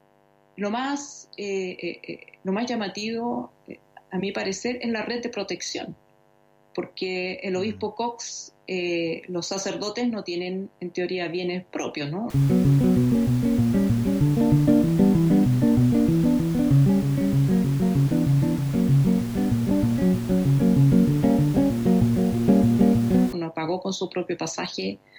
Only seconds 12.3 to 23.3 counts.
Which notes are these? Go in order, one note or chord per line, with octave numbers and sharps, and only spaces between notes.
C#3
F#3 B3
C#3
F#3 B3
B2
A#3 C#4
B2
A#3 C#4
A#2
G3 C#4
A#2
G3 C#4
D3
A#3 D4
D3
A#3 D4
E3
G3 B3 D4
E3
G3 B3 D4
B2
A#3 D4
B2
A#3 D4
E3
B3 D4
E3
B3 D4
C#3
G3 C#4
C#3
G3 C#4
C#3
F#3 A#3
C#3
F#3 A#3
C#3
E3 B3 D4
C#3
E3 B3 D4
C#3
F#3 A#3 C#4
C#3
F#3 A#3 C#4
A#2
G3 B3 D4
A#2
G3 B3 D4
A#2
F#3 C#4
A#2
F#3 C#4
C#3
F#3 A#3 C#4
C#3
F#3 A#3 C#4
D3
G3 A#3 C#4
D3
G3 A#3 C#4
A#2
F#3 A#3
A#2
F#3 A#3
A#2
G3 A#3 C#4
A#2
G3 A#3 C#4
A#2
F#3 B3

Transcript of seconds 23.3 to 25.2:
No pagó con su propio pasaje,